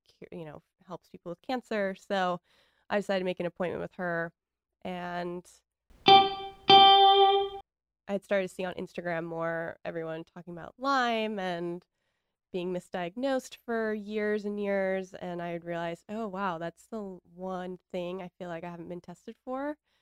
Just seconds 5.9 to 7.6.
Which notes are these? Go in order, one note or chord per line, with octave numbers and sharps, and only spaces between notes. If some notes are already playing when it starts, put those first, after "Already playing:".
G4
G4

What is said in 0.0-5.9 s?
you know, helps people with cancer. So I decided to make an appointment with her. And